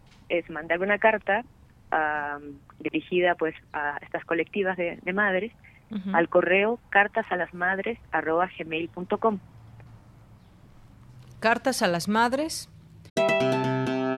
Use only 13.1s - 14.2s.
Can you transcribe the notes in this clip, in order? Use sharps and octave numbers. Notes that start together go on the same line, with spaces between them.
G3 E5
E5
C3
A5
C3
C3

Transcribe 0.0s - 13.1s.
es mandar una carta dirigida pues a estas colectivas de, madres al correo cartas a las madres arroba gmail.com cartas a las madres